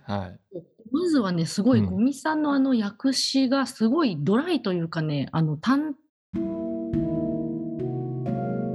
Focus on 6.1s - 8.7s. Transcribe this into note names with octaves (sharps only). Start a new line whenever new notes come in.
G3 A#3 E4
D#3 E3 G#3 A#3 D#4 E4
C4
C3 F#4
F#3 G#3 A#3 C4 C#5 F5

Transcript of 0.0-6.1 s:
はい。まずはね、すごい、ゴミさんのあの訳詞がすごいドライというかね、あの、端